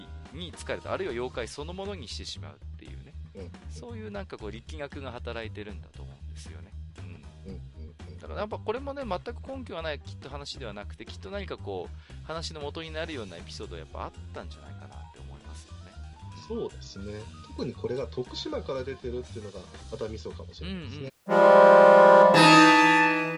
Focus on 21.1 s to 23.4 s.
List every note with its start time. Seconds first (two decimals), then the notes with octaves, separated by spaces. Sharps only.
21.29 F3 G3 G#3
22.34 E3 D#4 A5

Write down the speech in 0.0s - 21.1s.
に疲れた。あるいは妖怪そのものにしてしまうっていうね。うん。そういうなんかこう力学が働いてるんだと思うんですよね、うん、うんうん。うんだからやっぱこれもね全く根拠がないきっと話ではなくてきっと何かこう話の元になるようなエピソードはやっぱあったんじゃないかなって思いますよね。そうですね。特にこれが徳島から出てるっていうのが、またミソかもしうんうんれないですね。